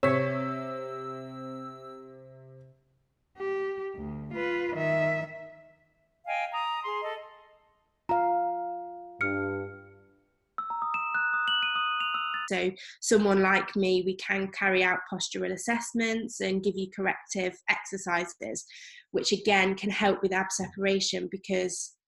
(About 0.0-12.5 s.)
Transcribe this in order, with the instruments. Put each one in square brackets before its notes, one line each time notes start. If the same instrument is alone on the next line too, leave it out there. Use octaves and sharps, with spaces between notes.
[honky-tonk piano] C3 B6 [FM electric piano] C4 E6 [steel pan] C#5
[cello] G4
D2
F4 B4
D#3 E5
[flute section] D#5 F5 G5 G#5
A#5 D#6
G#4 C6
A4 D#5
[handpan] F4 F5 [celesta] A#5
[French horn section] G2 [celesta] F6 C#7
[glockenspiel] E6
A#5
D#6
E7
F#6
D#6
F#7
D#7
D#6
F7
E6
A6